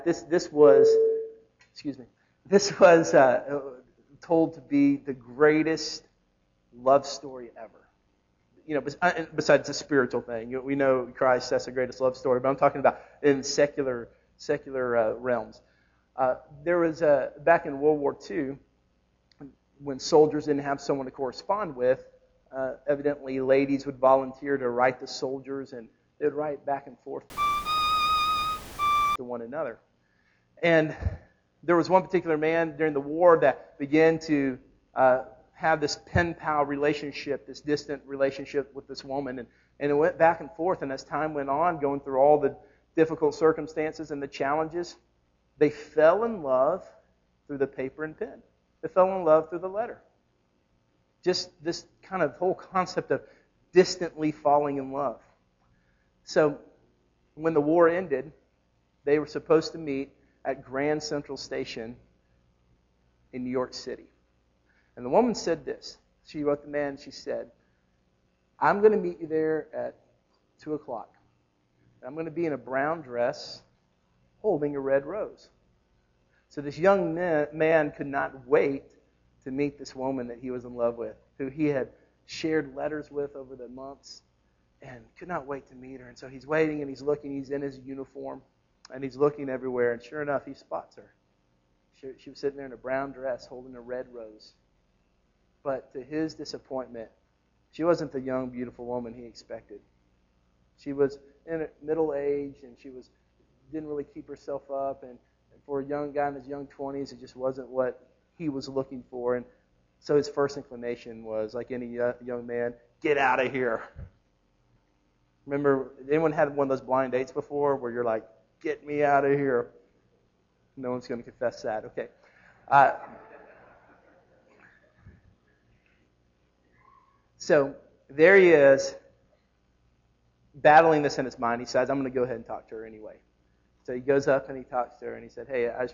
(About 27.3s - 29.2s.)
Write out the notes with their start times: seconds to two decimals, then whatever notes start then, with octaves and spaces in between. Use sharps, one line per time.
27.38 D6
27.66 D#6
28.80 D6